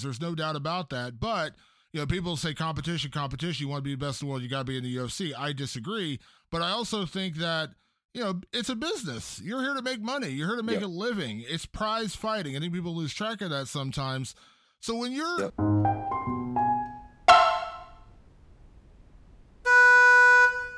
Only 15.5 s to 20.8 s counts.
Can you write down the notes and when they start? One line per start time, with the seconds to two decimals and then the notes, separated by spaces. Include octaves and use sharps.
15.58 G#2
15.85 G5
16.11 C6
16.27 B2
16.56 G#5
17.28 E5 F5 A5 C6 E6
19.66 B4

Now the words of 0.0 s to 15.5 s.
There's no doubt about that. But you know, people say competition, competition. You want to be the best in the world, you got to be in the UFC. I disagree, but I also think that you know it's a business. You're here to make money. You're here to make yep. a living. It's prize fighting. I think people lose track of that sometimes. So when you're yep.